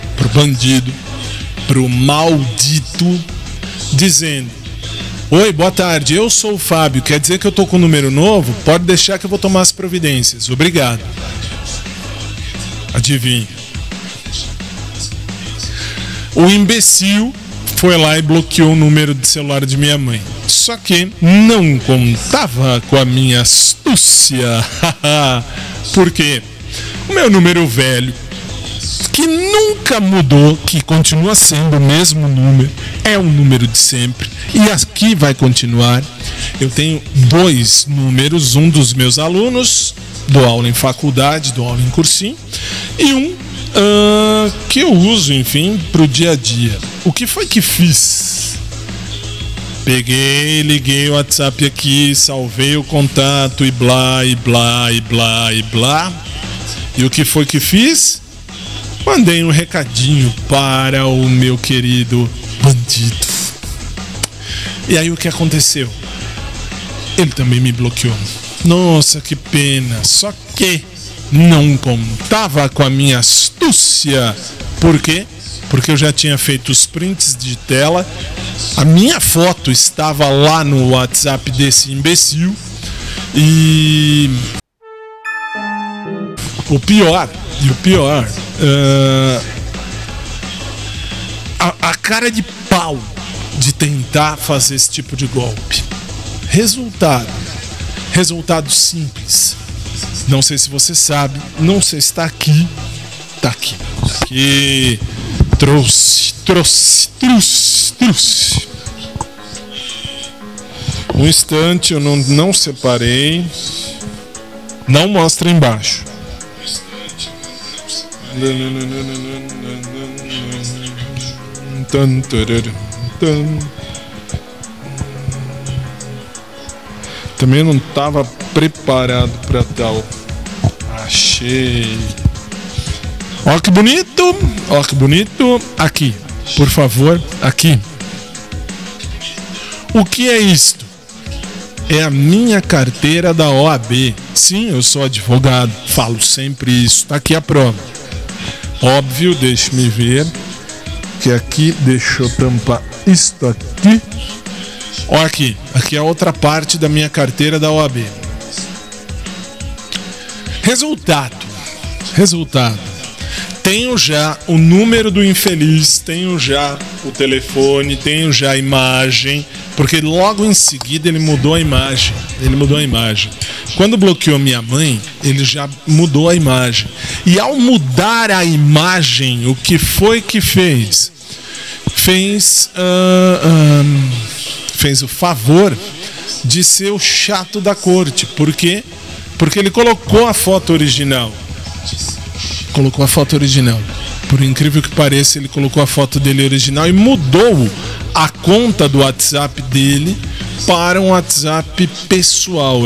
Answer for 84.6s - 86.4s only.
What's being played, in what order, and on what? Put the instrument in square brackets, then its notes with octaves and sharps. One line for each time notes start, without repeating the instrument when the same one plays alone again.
[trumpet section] A4
[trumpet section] D#4 A5 [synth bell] E6 A6 D#7
[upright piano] G#3
[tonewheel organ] E3 G3 [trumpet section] F4 D#5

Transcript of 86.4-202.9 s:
o pior, e o pior, ah, a, a cara de pau de tentar fazer esse tipo de golpe. Resultado. Resultado simples. Não sei se você sabe, não sei se está aqui. Tá aqui. Trouxe, trouxe, trouxe, trouxe. Um instante, eu não, não separei. Não mostra embaixo. Também não estava preparado para tal. Achei. Ó que bonito! Ó que bonito! Aqui, por favor, aqui. O que é isto? É a minha carteira da OAB. Sim, eu sou advogado, falo sempre isso. Tá aqui a prova. Óbvio, deixe-me ver. Que aqui, deixa eu tampar isto aqui. Ó aqui, aqui é outra parte da minha carteira da OAB. Resultado. Resultado. Tenho já o número do infeliz, tenho já o telefone, tenho já a imagem, porque logo em seguida ele mudou a imagem. Ele mudou a imagem. Quando bloqueou minha mãe, ele já mudou a imagem. E ao mudar a imagem, o que foi que fez? Fez. ah, ah, fez o favor de ser o chato da corte. Por quê? Porque ele colocou a foto original. Colocou a foto original. Por incrível que pareça, ele colocou a foto dele original e mudou a conta do WhatsApp dele para um WhatsApp pessoal.